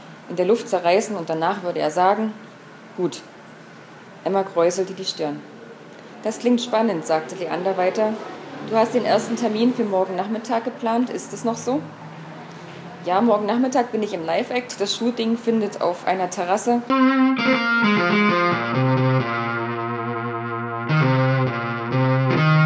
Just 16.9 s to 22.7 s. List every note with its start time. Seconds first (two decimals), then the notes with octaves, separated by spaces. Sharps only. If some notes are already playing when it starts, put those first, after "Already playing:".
Already playing: C4
17.38 A#3
17.46 C4
17.53 A#3
17.84 G#3
17.96 F3
18.09 G#3
18.29 F3
18.51 A#2
18.74 C3
18.97 C3
19.20 A#2
20.89 D#3
21.01 C3
21.47 A#2
21.92 C3
22.30 F3
22.37 D#3